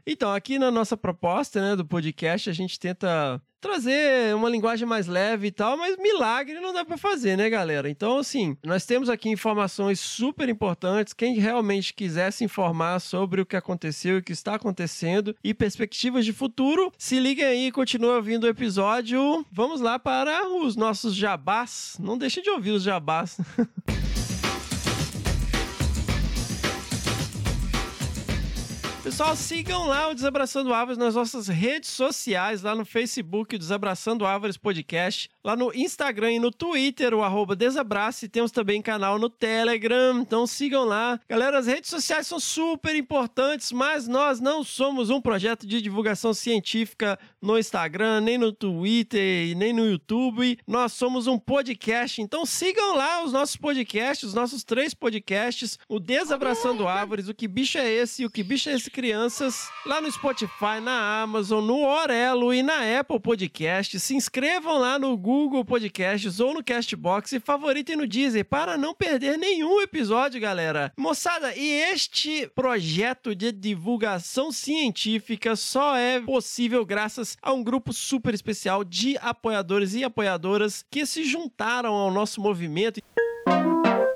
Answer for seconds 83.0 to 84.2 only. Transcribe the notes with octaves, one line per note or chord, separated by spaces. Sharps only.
A#4 G#6
F#3 C4 D#4 F5
E4
G3 A#3 E5
C5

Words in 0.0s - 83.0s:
Então, aqui na nossa proposta, né, do podcast, a gente tenta trazer uma linguagem mais leve e tal, mas milagre não dá para fazer, né, galera? Então, assim, nós temos aqui informações super importantes. Quem realmente quiser se informar sobre o que aconteceu e o que está acontecendo e perspectivas de futuro, se liguem aí e continue ouvindo o episódio. Vamos lá para os nossos jabás. Não deixe de ouvir os jabás. Pessoal, sigam lá o Desabraçando Árvores nas nossas redes sociais, lá no Facebook, o Desabraçando Árvores Podcast, lá no Instagram e no Twitter, o arroba Desabrace. Temos também canal no Telegram, então sigam lá. Galera, as redes sociais são super importantes, mas nós não somos um projeto de divulgação científica no Instagram, nem no Twitter, nem no YouTube. Nós somos um podcast, então sigam lá os nossos podcasts, os nossos três podcasts, o Desabraçando Árvores, o Que Bicho é Esse e o Que Bicho é Esse Crianças, lá no Spotify, na Amazon, no Orelo e na Apple Podcast. Se inscrevam lá no Google Podcasts ou no Castbox e favoritem no Deezer para não perder nenhum episódio, galera. Moçada, e este projeto de divulgação científica só é possível graças a um grupo super especial de apoiadores e apoiadoras que se juntaram ao nosso movimento.